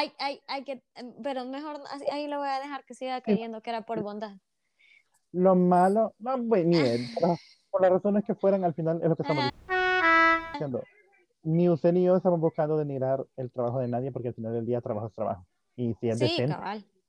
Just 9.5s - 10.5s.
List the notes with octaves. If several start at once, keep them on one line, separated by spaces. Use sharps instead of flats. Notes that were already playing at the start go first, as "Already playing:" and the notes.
F#4
E4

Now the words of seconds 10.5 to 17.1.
diciendo. Ni usted ni yo estamos buscando denigrar el trabajo de nadie, porque al final del día trabajo es trabajo. Y si es Sí, decente, cabal.